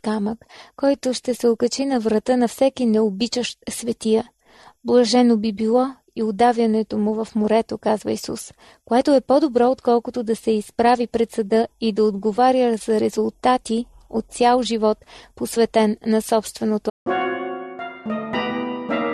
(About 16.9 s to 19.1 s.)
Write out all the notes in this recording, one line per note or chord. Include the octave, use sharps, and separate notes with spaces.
C4 F4 F#4 C#5 F#5
F5
A3 D#5
B3 E4 G4 D#5 A#5 B5
A#3 C#4 D#4 E5 F5 A#5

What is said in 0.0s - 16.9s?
камък, който ще се окачи на врата на всеки необичащ светия. Блажено би било и удавянето му в морето, казва Исус, което е по-добро, отколкото да се изправи пред съда и да отговаря за резултати от цял живот, посветен на собственото